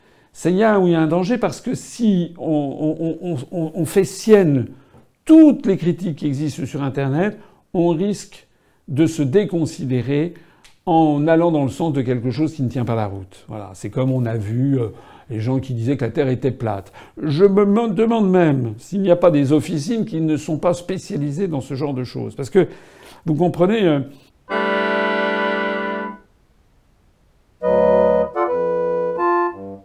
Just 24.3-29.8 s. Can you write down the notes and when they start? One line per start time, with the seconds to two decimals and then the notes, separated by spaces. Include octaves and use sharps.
24.50 G3 A3 D4 E4 B4
27.63 D2 F#3 B4 D#5
28.36 F4 A4 D5 F#5
28.48 F2 B4
29.18 F4 A5
29.51 G2